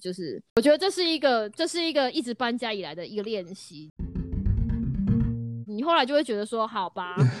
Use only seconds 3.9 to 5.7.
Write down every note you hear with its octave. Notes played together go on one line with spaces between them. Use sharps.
F2
F2
G2
G#2
A#2
A#2
C3
G3
A#2
A#2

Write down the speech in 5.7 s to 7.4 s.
你后来就会觉得说，好吧，